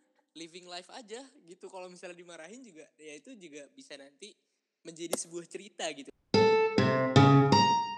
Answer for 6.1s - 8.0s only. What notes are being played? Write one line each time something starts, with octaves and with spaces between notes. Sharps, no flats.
A4
C3
C#3
A#5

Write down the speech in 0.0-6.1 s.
living life aja gitu. Kalau misalnya dimarahin juga ya itu juga bisa nanti menjadi sebuah cerita gitu.